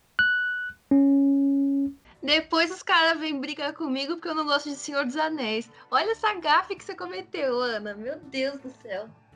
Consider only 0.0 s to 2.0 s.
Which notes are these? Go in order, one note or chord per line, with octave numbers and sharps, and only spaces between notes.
F#6
C#4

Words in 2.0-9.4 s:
Depois os caras vêm brigar comigo porque eu não gosto de Senhor dos Anéis. Olha essa gafe que você cometeu, Ana. Meu Deus do céu